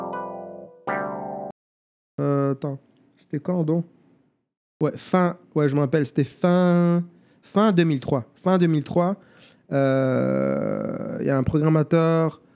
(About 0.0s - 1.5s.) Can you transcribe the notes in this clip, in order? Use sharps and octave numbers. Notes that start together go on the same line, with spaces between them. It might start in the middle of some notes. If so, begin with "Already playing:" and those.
Already playing: F2 C3 G3
B4
D2 C3 G3